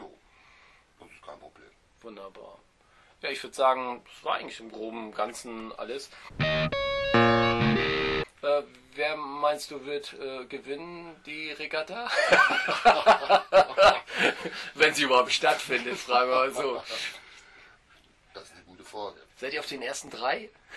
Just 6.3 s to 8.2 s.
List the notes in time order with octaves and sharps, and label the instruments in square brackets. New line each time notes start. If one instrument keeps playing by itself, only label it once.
[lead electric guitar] D#2 D#5
C#5
[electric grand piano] A#2
[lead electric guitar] C#3 A3
G4 A#4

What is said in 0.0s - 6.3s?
Jo, das ist kein Problem. Wunderbar. Ja, ich würde sagen, das war eigentlich im groben Ganzen alles.